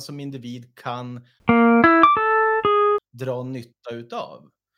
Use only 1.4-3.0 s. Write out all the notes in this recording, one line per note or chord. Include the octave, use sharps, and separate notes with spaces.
A#3
E4
D6
A4
G#4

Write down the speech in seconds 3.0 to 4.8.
dra nytta utav.